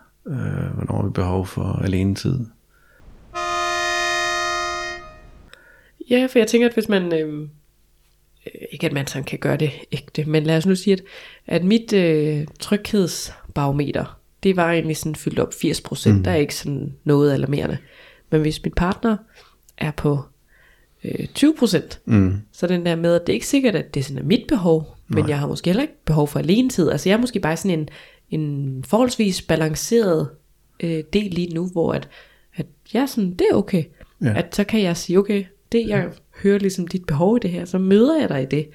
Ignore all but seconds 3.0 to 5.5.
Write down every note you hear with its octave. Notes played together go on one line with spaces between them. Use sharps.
F4 D#5